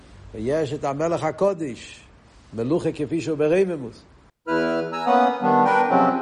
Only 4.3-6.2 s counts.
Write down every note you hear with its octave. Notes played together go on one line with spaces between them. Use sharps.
E2 E4 B4 F6
G#5 A#5 E6
A#3 B3 C#4 B4 F#5 D#6
D#3 G3 B3 D4
D4 A#4 B4 G5
C3 F3 F#3 G#3 C4 C#4